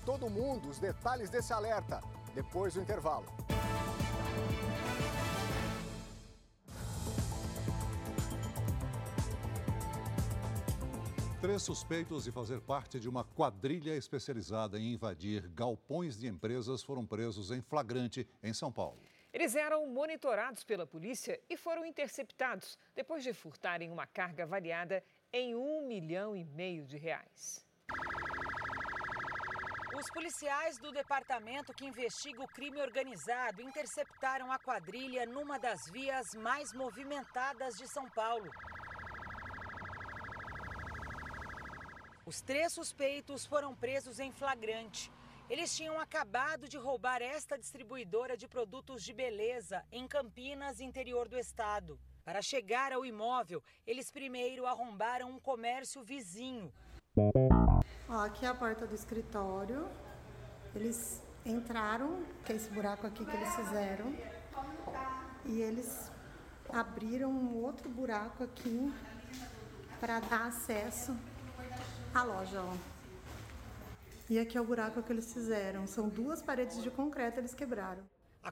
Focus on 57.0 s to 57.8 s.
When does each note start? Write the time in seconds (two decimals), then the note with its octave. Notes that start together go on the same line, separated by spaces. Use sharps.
57.17 G#2
57.35 C3
57.50 A#1
57.66 F1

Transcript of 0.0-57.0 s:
todo o mundo. Os detalhes desse alerta depois do intervalo. Três suspeitos de fazer parte de uma quadrilha especializada em invadir galpões de empresas foram presos em flagrante em São Paulo. Eles eram monitorados pela polícia e foram interceptados depois de furtarem uma carga avaliada em um milhão e meio de reais. Os policiais do departamento que investiga o crime organizado interceptaram a quadrilha numa das vias mais movimentadas de São Paulo. Os três suspeitos foram presos em flagrante. Eles tinham acabado de roubar esta distribuidora de produtos de beleza em Campinas, interior do estado. Para chegar ao imóvel, eles primeiro arrombaram um comércio vizinho.